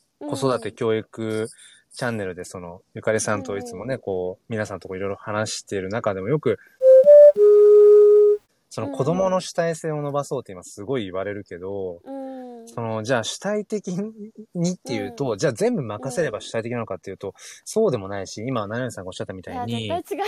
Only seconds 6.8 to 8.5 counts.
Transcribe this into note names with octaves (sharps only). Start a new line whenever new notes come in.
C5
D5
G#4